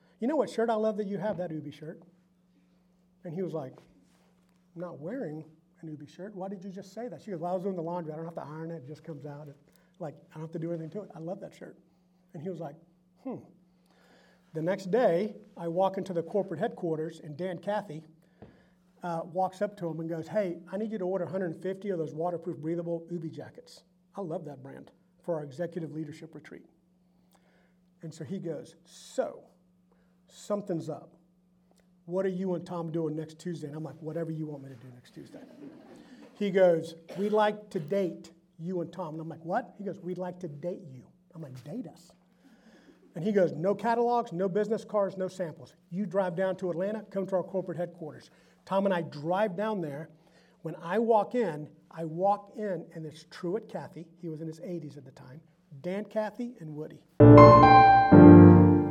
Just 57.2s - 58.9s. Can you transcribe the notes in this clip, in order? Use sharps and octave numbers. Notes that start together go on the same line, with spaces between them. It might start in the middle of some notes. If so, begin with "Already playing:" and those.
Already playing: A#1 A#2 A3 D4
C6
G5
G2 D3 F3 A#3